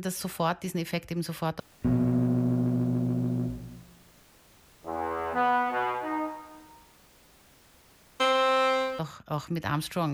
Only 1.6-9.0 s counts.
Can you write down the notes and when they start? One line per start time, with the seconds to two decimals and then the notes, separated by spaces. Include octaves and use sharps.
1.84 A#1 B2
4.85 E2
5.33 B3
5.72 B2
6.02 D#4
8.20 C4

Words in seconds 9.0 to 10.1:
auch, auch mit Armstrong